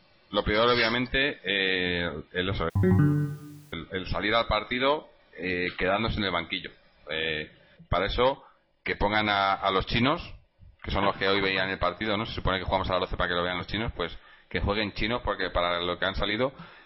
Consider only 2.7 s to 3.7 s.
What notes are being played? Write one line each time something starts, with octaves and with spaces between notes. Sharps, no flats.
G2
F#3
G2
D3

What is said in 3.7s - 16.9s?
el, salir al partido eh, quedándose en el banquillo. Eh, para eso, que pongan a, los chinos, que son los que hoy veían el partido, ¿no? Se supone que jugamos a las 12 para que lo vean los chinos, pues que jueguen chinos porque para lo que han salido.